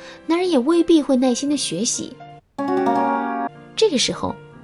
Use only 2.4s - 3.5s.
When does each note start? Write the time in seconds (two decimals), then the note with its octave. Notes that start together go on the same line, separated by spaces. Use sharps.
2.58 C#4
2.68 F#4
2.77 G4
2.86 A#3
2.95 C#4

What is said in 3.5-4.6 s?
这个时候，